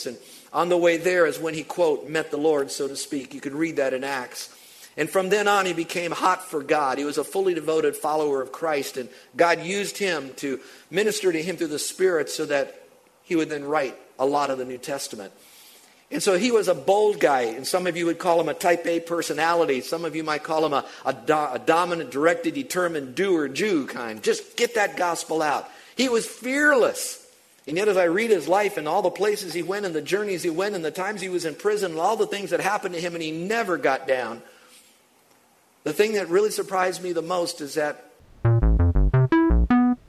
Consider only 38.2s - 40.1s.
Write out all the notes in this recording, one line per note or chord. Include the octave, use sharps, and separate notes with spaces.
A#2
A1
F2
G1
C3
E4
A#1
B3